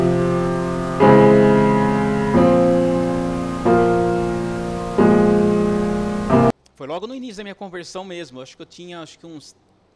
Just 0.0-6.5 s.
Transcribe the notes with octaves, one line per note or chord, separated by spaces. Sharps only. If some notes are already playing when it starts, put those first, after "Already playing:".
Already playing: C3 F3 C4 G4
C#3 E3 G#3 C4 E4
A#2 F3 C4
A#2 F3 A#3 F4
A#2 F3 G#3
C3 E3 A#3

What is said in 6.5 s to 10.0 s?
foi logo no início da minha conversão mesmo. Acho que eu tinha acho que uns,